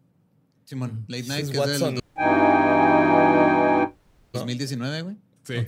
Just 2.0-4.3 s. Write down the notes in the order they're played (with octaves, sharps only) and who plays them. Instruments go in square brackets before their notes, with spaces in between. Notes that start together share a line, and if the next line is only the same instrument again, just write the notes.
[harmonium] G2 B2 E3 D#4 G5 G#5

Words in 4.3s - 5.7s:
2019, güey. Sí, Ok.